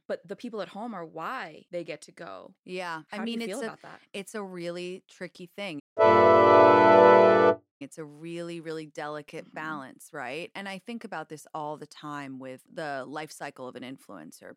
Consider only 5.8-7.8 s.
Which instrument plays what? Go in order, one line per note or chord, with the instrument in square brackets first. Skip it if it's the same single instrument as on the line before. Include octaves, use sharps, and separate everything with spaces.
[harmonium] G2 A#2 A4 B4 D5 E5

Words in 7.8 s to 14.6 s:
It's a really, really delicate Mhm. Balance, right? And I think about this all the time with the life cycle of an influencer